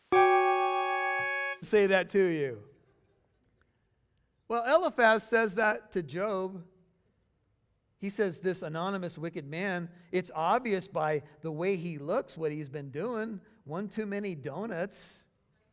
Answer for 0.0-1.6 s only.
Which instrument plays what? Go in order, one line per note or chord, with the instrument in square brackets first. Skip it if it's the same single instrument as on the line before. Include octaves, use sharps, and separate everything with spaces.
[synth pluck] F#4 [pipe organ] C#5 G#5 C#6 [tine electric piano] G5 D6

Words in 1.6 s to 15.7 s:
say that to you. Well, Eliphaz says that to Job. He says, This anonymous wicked man, it's obvious by the way he looks what he's been doing. One too many donuts